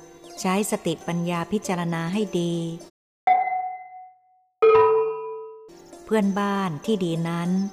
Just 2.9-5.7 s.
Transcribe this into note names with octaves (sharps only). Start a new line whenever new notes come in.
F#5
A4
B5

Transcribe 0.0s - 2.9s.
ใช้สติปัญญาพิจารณาให้ดี